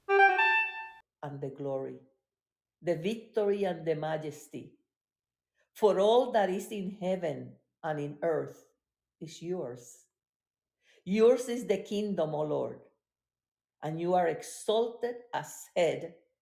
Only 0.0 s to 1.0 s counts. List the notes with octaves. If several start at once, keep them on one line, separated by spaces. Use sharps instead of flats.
G4
G5
F#4
A5